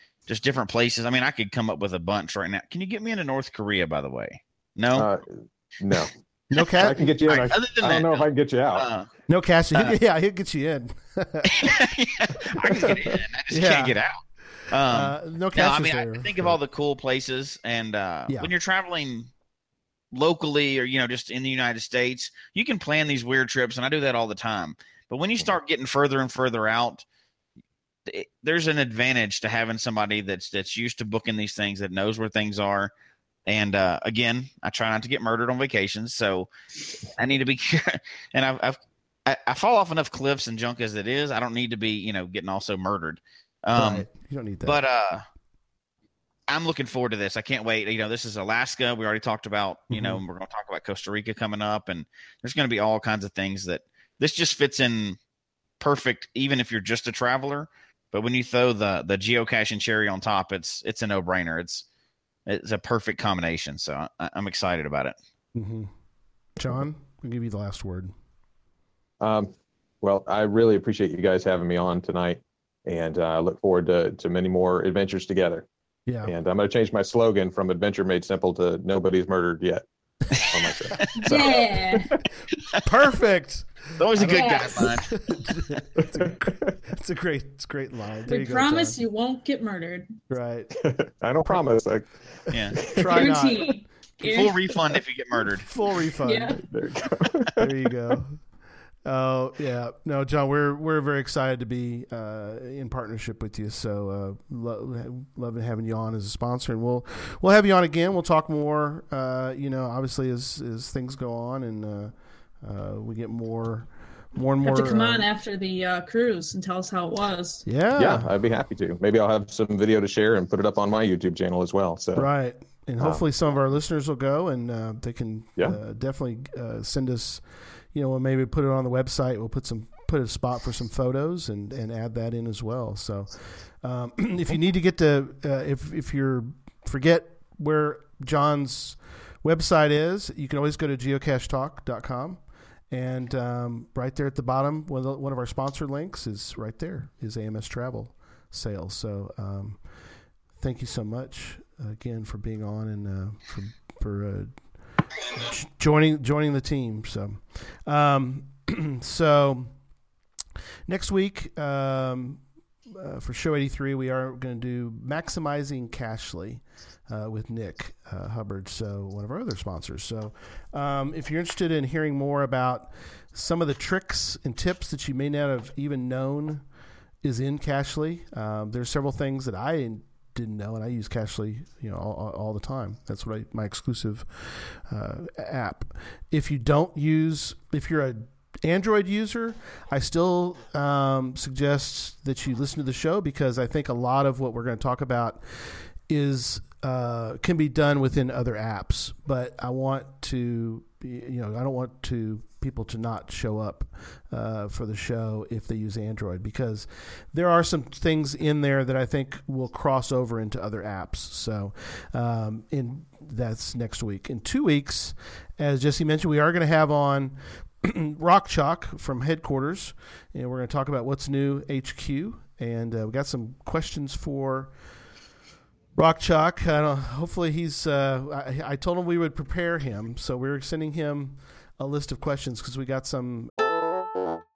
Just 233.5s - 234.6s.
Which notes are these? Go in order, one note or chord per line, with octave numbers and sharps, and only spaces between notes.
C3 A4
E3
E3
F#3
F#2
E2